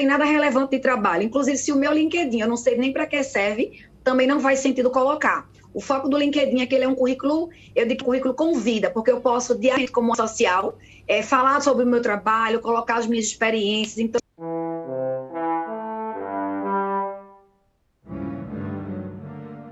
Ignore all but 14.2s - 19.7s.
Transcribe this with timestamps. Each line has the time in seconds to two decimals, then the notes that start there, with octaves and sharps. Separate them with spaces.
14.39 E3
14.85 C3
15.31 E3
15.67 A3
16.13 G2
16.63 G3
18.05 C#2 G2 A#2 E3 F3 C#4
18.47 G2 D3 D#3 G3 A3
18.84 D#3 F#3
19.16 D3 A3 A#3